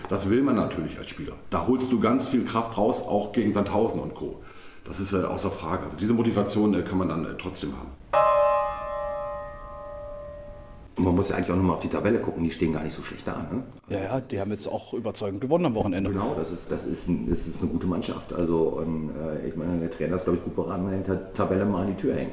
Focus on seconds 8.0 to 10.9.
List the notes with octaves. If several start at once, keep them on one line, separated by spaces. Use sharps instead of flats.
D5 D#5 G#5 C6 E6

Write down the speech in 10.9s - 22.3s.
Und man muss ja eigentlich auch nochmal auf die Tabelle gucken, die stehen gar nicht so schlecht da. Ne? Ja, ja, die haben jetzt auch überzeugend gewonnen am Wochenende. Genau, das ist, das ist, ein, das ist eine gute Mannschaft. Also und, äh, ich meine, der Trainer ist, glaube ich, gut beraten, wenn er die Tabelle mal an die Tür hängt.